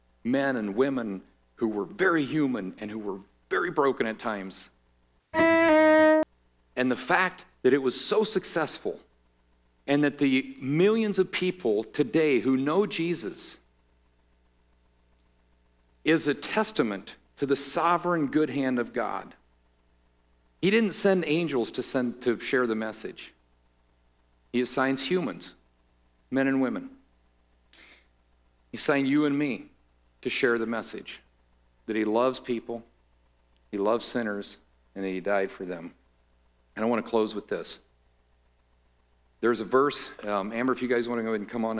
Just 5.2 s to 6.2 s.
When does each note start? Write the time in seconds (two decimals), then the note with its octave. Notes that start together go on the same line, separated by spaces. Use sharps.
5.36 E4
5.68 D#4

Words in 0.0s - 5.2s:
men and women who were very human and who were very broken at times.